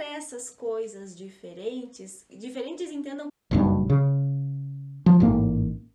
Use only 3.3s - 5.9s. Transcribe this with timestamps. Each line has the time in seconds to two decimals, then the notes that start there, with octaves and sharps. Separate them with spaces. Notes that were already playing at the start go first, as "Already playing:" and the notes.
3.51 F#1 B1 G2
3.90 C#3
5.06 F3
5.20 A1 G#2 A#3